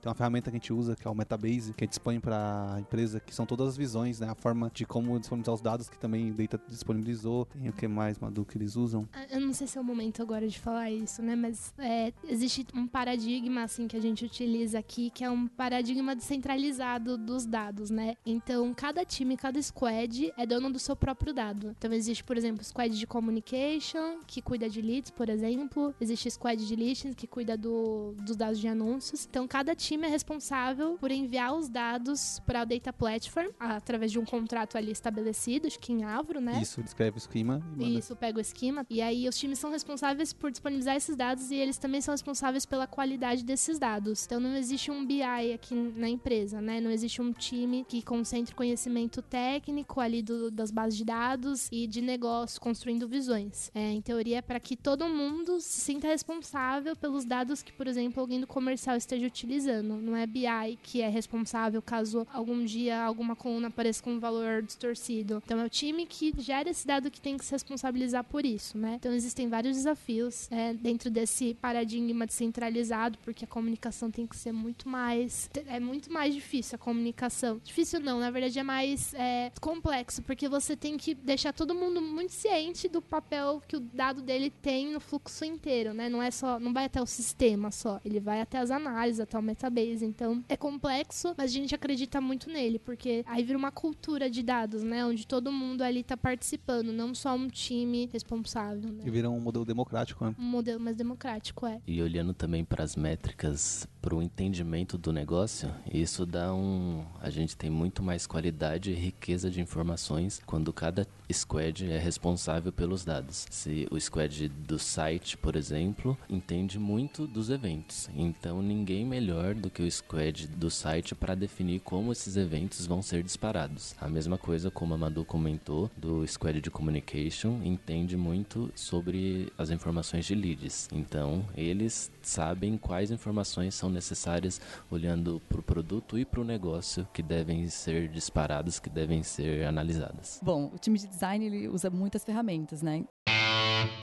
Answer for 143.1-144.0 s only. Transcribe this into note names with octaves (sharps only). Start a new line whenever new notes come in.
A2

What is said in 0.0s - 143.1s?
Tem uma ferramenta que a gente usa, que é o Metabase, que a gente dispõe para empresa, que são todas as visões, né? A forma de como disponibilizar os dados, que também Data disponibilizou. Tem o que mais, Madu, que eles usam? Ah, Eu não sei se é o momento agora de falar isso, né? Mas é, existe um paradigma, assim, que a gente utiliza aqui, que é um paradigma descentralizado dos dados, né? Então, cada time, cada squad é dono do seu próprio dado. Então, existe, por exemplo, squad de communication, que cuida de leads, por exemplo. Existe squad de listings, que cuida do, dos dados de anúncios. Então, cada time é responsável por enviar os dados para a Data Platform, através de um contrato ali estabelecido, acho que em Avro, né? Isso, descreve o esquema e. Isso, pega o esquema. E aí os times são responsáveis por disponibilizar esses dados e eles também são responsáveis pela qualidade desses dados. Então não existe um BI aqui na empresa, né? Não existe um time que concentre conhecimento técnico ali do- das bases de dados e de negócio, construindo visões. É, em teoria, é para que todo mundo se sinta responsável pelos dados que, por exemplo, alguém do comercial esteja utilizando. Não é BI que é responsável caso algum dia alguma coluna apareça com um valor distorcido. Então é o time que gera esse dado que tem que se responsabilizar por isso, né? Então existem vários desafios é, dentro desse paradigma descentralizado, porque a comunicação tem que ser muito mais. É muito mais difícil a comunicação. Difícil não, na verdade é mais é, complexo, porque você tem que deixar todo mundo muito ciente do papel que o dado dele tem no fluxo inteiro, né? Não é só. Não vai até o sistema só. Ele vai até as análises, até o metabase. Então é complexo, mas a gente acredita muito nele, porque aí vira uma cultura de dados, né? Onde todo mundo ali tá participando, não só um time responsável, né? E vira um modelo democrático, né? Um modelo mais democrático, é. E olhando também para as métricas, Because para o entendimento do negócio, isso dá um. A gente tem muito mais qualidade e riqueza de informações quando cada squad é responsável pelos dados. Se o squad do site, por exemplo, entende muito dos eventos, então ninguém melhor do que o squad do site para definir como esses eventos vão ser disparados. A mesma coisa, como a Madu comentou, do squad de communication entende muito sobre as informações de leads. Então, eles sabem quais informações são necessárias olhando para o produto e para o negócio que devem ser disparadas, que devem ser analisadas. Bom, o time de design ele usa muitas ferramentas, né?